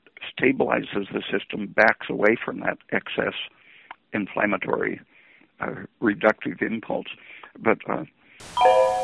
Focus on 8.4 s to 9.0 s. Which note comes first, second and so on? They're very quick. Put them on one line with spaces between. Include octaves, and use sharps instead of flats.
B5 F#5 C5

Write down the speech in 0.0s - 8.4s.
stabilizes the system, backs away from that excess inflammatory uh, reductive impulse. But uh,